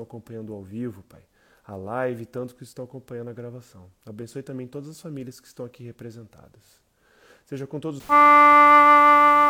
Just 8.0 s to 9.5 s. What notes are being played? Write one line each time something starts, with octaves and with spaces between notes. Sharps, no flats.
D4